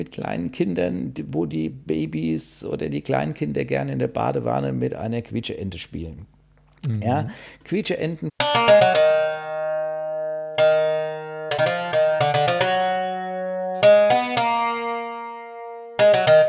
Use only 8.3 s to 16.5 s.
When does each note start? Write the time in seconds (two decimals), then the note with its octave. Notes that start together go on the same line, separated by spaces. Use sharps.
8.40 D4
8.55 A#3
8.68 G#3
8.81 F#3
8.95 D#3
10.58 D#3
11.51 D3
11.59 D#3
11.66 F3
11.93 D#3
12.21 D3
12.34 D3
12.48 F3
12.61 F#3
13.83 G#3
14.10 B3
14.37 A#3
15.99 G#3
16.14 F#3
16.27 D#3